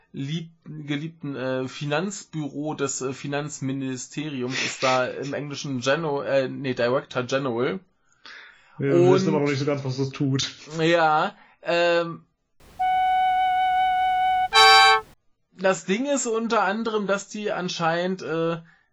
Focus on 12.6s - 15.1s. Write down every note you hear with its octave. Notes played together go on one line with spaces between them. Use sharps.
F#5
A4 G5 C#6